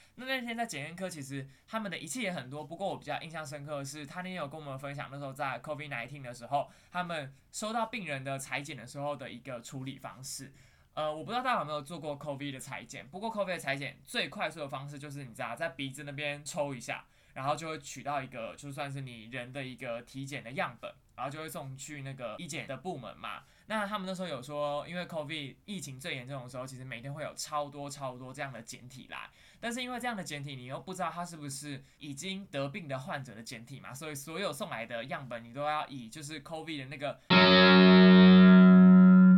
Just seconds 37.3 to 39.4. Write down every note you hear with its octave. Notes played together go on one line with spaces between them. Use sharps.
F#3 C#4